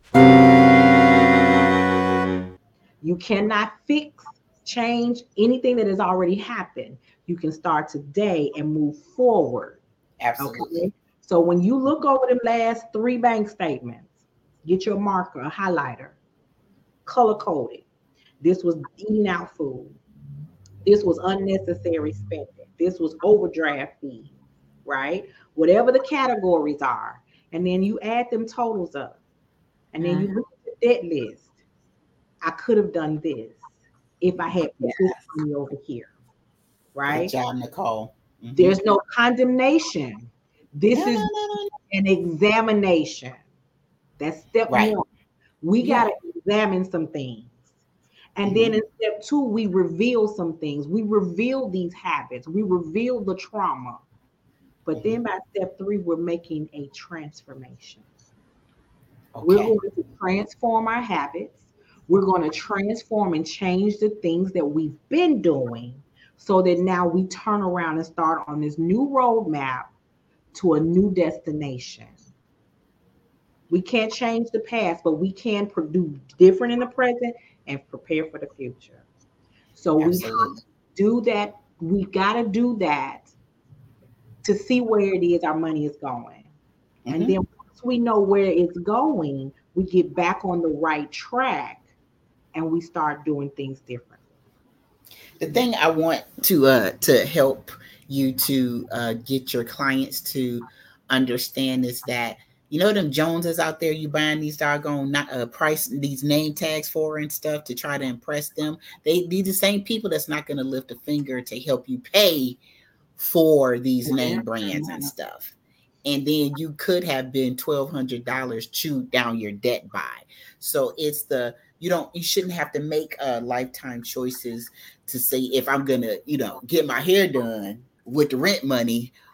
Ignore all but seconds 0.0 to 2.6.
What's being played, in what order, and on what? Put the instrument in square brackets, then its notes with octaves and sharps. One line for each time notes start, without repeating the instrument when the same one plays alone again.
[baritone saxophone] F#2 [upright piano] C3 [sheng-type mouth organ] F#4 B4 [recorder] F5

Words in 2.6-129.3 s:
You cannot fix, change anything that has already happened. You can start today and move forward. Absolutely. Okay. So when you look over the last three bank statements, get your marker, a highlighter, color coded. This was eating out food. This was unnecessary spending. This was overdraft fee, right? Whatever the categories are. And then you add them totals up. And then you look at the debt list. I could have done this if I had put money over here, Right? Good job, Nicole. Mhm. There's no condemnation. This No, is no, no. an examination. That's step Right. one. We Yeah. got to examine some things. And then in step two, we reveal some things. We reveal these habits. We reveal the trauma. But then by step three, we're making a transformation. We're going to transform our habits. We're going to transform and change the things that we've been doing so that now we turn around and start on this new roadmap to a new destination. We can't change the past, but we can produce different in the present and prepare for the future. So we Absolutely. to do that. We've got to do that to see where it is our money is going. And Mhm. then once we know where it's going, we get back on the right track and we start doing things different. the thing I want to uh to help you to uh get your clients to understand is that you know them Joneses out there you buying these doggone not uh price these name tags for and stuff to try to impress them. They these the same people that's not gonna lift a finger to help you pay for these name brands and stuff. And then you could have been twelve hundred dollars chewed down your debt by. So it's the you don't you shouldn't have to make uh lifetime choices to say if I'm gonna, you know, get my hair done with the rent money,